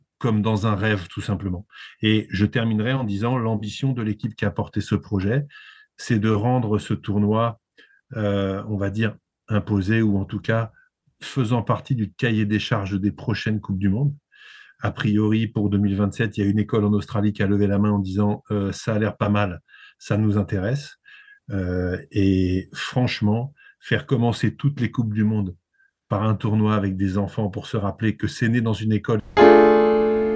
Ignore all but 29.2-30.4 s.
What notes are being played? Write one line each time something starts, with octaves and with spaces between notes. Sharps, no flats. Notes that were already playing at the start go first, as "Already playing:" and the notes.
A3 D4 F4 G#4